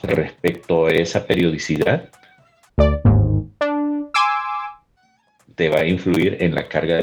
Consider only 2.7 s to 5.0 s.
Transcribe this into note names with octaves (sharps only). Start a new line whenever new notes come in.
D2 D5
G1 D#2 G#2
D4
G#5 C6 D6 E6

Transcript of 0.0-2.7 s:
respecto a esa periodicidad